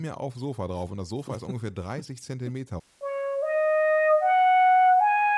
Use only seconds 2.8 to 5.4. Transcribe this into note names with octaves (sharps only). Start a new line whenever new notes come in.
C#5
D#5
F#5
G#5